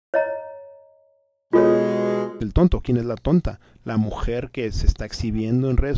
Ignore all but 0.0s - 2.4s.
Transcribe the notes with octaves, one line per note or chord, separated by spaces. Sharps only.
C#5 D#5 A#5
B2 G#3 F4 A4 C#5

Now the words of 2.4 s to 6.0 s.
el tonto? ¿Quién es la tonta? La mujer que se está exhibiendo en redes